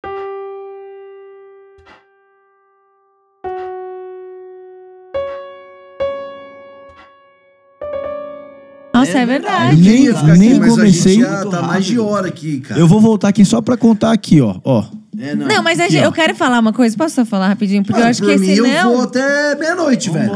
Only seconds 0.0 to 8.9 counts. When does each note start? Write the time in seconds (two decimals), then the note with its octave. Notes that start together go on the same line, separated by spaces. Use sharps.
0.04 G4
3.44 F#4
5.14 C#5
6.00 C#5
7.81 D5
7.93 C#5
8.04 D5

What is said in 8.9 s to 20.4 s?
Nossa, é verdade. Eu ficar Nem aqui, mas comecei. a gente já tá mais de hora aqui, cara. Eu vou voltar aqui só pra contar aqui, ó. ó. É, Não, mas a Aqui, gente- ó. eu quero falar uma coisa. Posso só falar rapidinho? Porque eu acho por que senão... eu vou até meia-noite, velho.